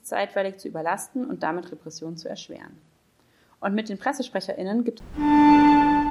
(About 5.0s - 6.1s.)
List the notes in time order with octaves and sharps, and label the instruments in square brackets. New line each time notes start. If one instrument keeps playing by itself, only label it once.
[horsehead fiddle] D4 A5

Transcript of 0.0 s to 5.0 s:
zeitweilig zu überlasten und damit Repression zu erschweren. Und mit den PressesprecherInnen gibt